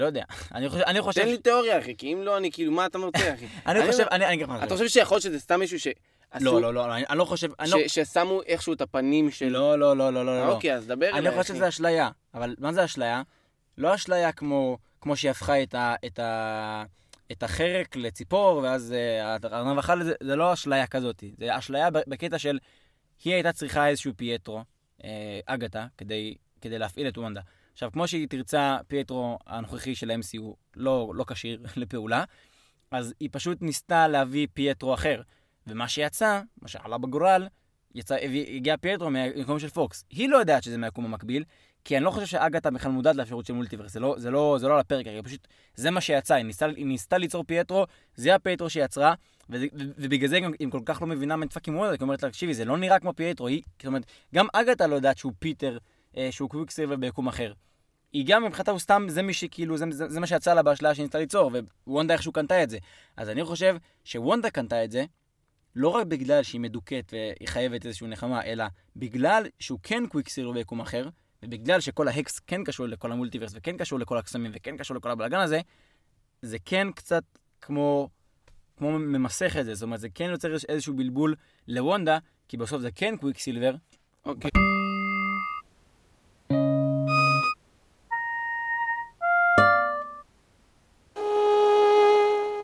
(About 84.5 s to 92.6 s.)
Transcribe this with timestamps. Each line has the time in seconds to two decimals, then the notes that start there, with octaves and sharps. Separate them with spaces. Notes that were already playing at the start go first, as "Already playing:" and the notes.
84.55 G3 D6 D#6 C7
86.50 C#3 C#4 D#5
87.09 D#6
88.12 A#5
89.22 F5
89.58 D5
91.22 G#4